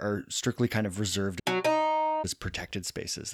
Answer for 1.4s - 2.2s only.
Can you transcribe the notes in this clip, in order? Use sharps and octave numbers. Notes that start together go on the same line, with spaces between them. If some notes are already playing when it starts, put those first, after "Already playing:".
F#3
D#4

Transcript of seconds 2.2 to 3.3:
as protected spaces